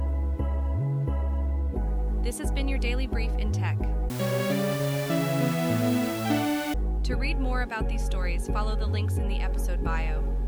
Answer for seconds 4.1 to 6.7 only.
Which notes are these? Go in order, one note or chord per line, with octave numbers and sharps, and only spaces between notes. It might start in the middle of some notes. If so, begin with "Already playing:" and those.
Already playing: B2
G3 C#5
C#5
C#3 D5
C#3
E3 E5
B3
A2
A2
G5
D4 F#5